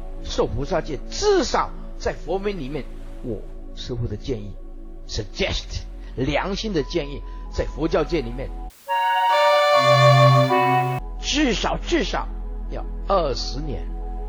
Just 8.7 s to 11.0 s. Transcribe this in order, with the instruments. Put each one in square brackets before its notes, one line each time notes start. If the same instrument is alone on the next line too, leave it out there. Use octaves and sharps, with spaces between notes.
[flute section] C#5 A#5 [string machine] F#5
[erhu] D5
[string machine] C3 [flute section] F5 C#6
[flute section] F#4 F#5 B5